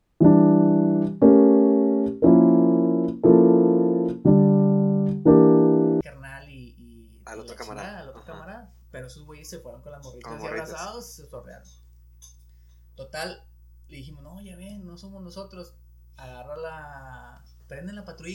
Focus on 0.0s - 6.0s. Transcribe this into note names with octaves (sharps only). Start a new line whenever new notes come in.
E3 G3 D4
A3 C#4 G4 A#4
F3 A#3 C#4 E4 A#4
F3 A#3 C#4 E4 A4
D3 G3 D4
E3 A#3 D4 G4 A#4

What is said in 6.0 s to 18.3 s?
carnal y, y Al otro camarada. al otro Ajá. camarada. Pero esos güeyes se fueron con las morritas y morritas. abrazados, se sorrearon. Total, le dijimos, no, ya ven, no somos nosotros. Agarra la. Prenden la patrulla